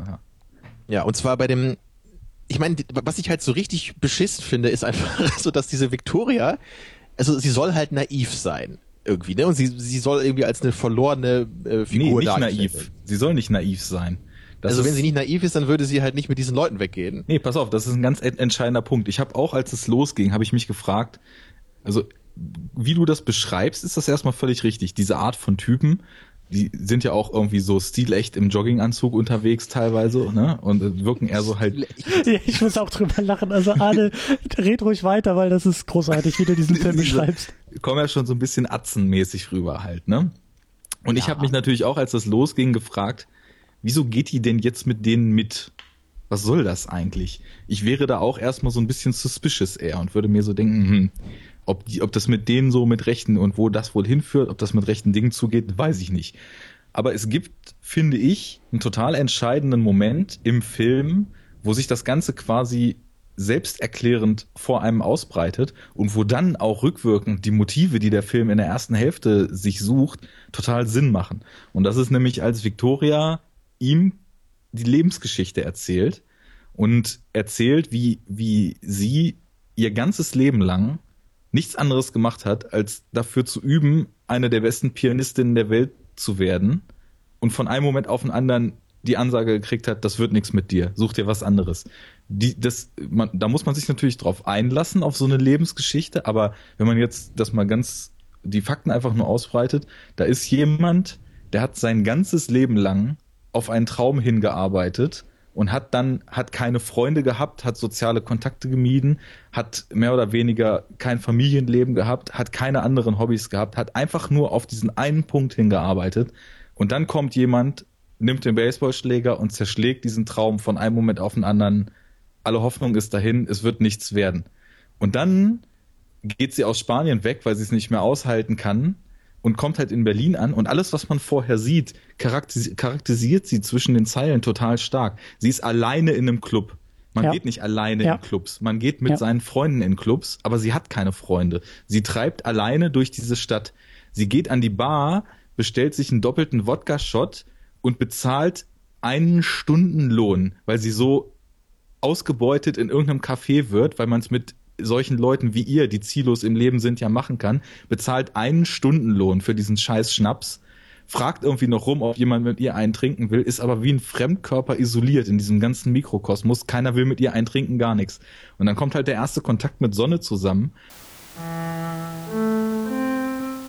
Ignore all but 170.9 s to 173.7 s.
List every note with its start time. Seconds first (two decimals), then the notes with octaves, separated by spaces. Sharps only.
171.38 E3
172.28 A3
172.87 C4